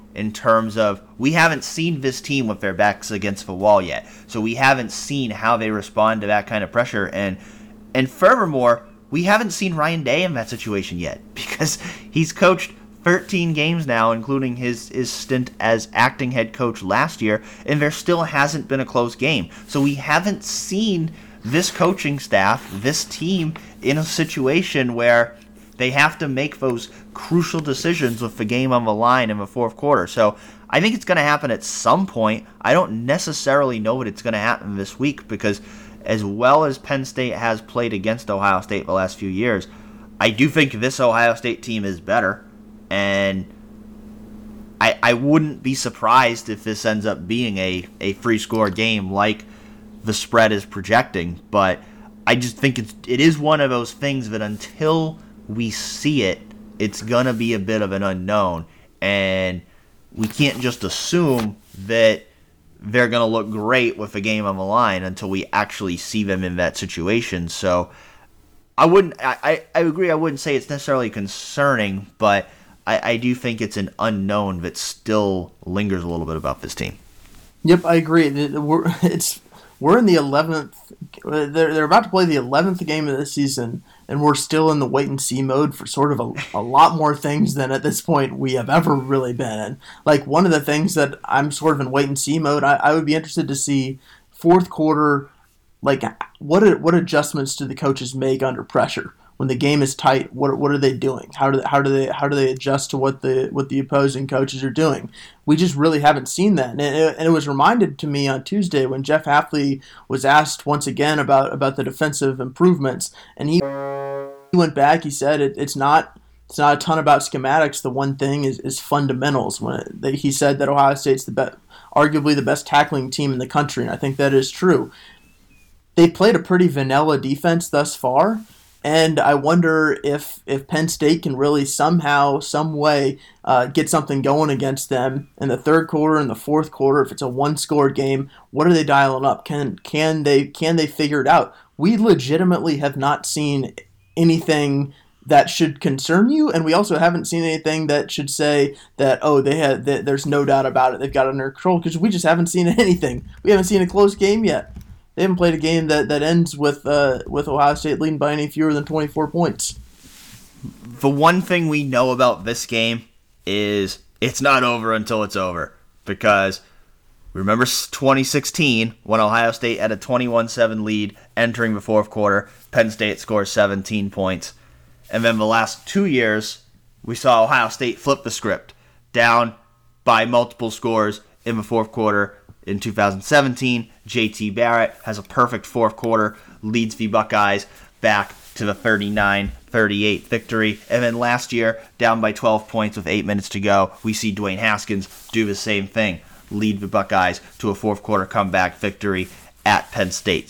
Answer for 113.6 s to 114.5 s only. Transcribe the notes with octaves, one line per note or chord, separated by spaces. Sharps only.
C#3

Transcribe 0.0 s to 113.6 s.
in terms of we haven't seen this team with their backs against the wall yet. So we haven't seen how they respond to that kind of pressure and and furthermore, we haven't seen Ryan Day in that situation yet because he's coached 13 games now, including his, his stint as acting head coach last year, and there still hasn't been a close game. So we haven't seen this coaching staff, this team, in a situation where they have to make those crucial decisions with the game on the line in the fourth quarter. So I think it's going to happen at some point. I don't necessarily know that it's going to happen this week because, as well as Penn State has played against Ohio State the last few years, I do think this Ohio State team is better and I I wouldn't be surprised if this ends up being a a free score game like the spread is projecting, but I just think it's it is one of those things that until we see it, it's gonna be a bit of an unknown, and we can't just assume that they're gonna look great with a game on the line until we actually see them in that situation. So I wouldn't. I, I agree. I wouldn't say it's necessarily concerning, but I, I do think it's an unknown that still lingers a little bit about this team. Yep, I agree. We're it's we're in the eleventh. They're they're about to play the eleventh game of the season, and we're still in the wait and see mode for sort of a, a lot more things than at this point we have ever really been in. Like one of the things that I'm sort of in wait and see mode. I, I would be interested to see fourth quarter, like what what adjustments do the coaches make under pressure? When the game is tight, what what are they doing? How do they, how do they how do they adjust to what the what the opposing coaches are doing? We just really haven't seen that, and it, and it was reminded to me on Tuesday when Jeff Hafley was asked once again about about the defensive improvements, and he